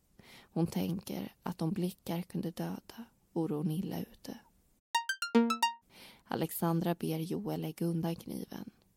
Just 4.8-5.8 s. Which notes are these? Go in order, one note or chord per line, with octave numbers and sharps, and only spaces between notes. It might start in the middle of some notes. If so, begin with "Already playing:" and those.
A#5
G6
F6
A#3
E6
A#5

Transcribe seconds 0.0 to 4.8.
Hon tänker att om blickar kunde döda vore hon illa ute.